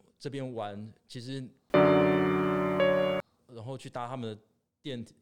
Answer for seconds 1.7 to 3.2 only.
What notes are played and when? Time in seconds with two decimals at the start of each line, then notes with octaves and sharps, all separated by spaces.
1.74 F#2 D3 F#3 D5
2.80 C#5